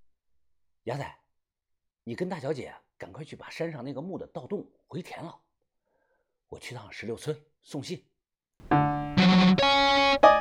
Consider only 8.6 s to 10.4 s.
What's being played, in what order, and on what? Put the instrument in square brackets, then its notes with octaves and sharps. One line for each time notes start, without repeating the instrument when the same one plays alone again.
[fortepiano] D3
[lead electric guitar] F3 F#3
C#5 G#5
[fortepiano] D5 D#5 G#5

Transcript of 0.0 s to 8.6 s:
牙仔，你跟大小姐赶快去把山上那个墓的盗洞回填了。我去趟石榴村送信。